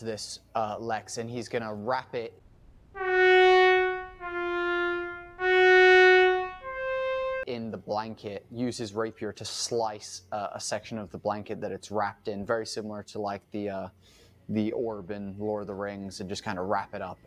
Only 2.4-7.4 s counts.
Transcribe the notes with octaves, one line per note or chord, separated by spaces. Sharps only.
F#4
F4
F#4
C5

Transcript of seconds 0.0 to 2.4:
this, uh, Lex, and he's going to wrap it